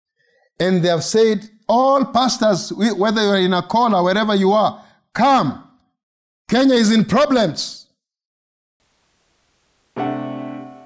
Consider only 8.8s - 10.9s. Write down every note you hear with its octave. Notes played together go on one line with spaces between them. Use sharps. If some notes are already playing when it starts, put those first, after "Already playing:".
C3 A3 D4 F#5